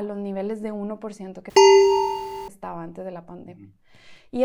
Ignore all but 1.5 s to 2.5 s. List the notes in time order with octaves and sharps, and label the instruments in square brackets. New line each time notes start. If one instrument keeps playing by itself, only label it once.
[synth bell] G4 A5 A#5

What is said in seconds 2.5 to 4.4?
estaba antes de la pandemia. Y